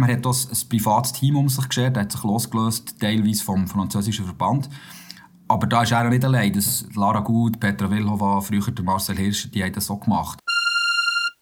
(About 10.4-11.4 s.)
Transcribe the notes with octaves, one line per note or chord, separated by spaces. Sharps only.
F6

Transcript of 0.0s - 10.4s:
Er hat das ein privates Team um sich geschert, er hat sich losgelöst, teilweise vom französischen Verband. Aber da ist er auch nicht allein. Das Lara Gut, Petra Wilhova, früher der Marcel Hirsch, die haben das so gemacht.